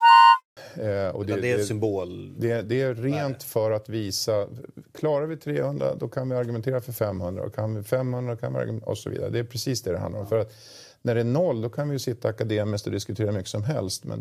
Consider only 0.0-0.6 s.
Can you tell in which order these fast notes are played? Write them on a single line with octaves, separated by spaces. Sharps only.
A#5 F#6 C6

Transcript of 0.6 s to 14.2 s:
Eh, och det, det, är en symbol. Det, det, är rent för att visa, klarar vi 300 då kan vi argumentera för 500 och kan vi 500 kan vi argumentera och så vidare. Det är precis det det handlar om. Ja. För att när det är noll då kan vi sitta akademiskt och diskutera mycket som helst men